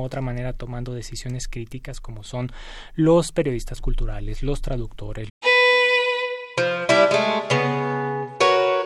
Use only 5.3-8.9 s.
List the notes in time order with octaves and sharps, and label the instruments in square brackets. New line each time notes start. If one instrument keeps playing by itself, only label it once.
[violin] B4
[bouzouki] F3
G3 D4 E4
G#3 A3
C#3 B3
F#4 A#4 B4 C#5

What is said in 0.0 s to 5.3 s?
otra manera tomando decisiones críticas como son los periodistas culturales, los traductores,